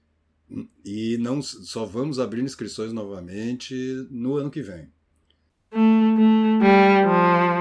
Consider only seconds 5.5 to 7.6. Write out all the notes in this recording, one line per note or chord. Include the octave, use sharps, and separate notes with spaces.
A3
A3
G3
F3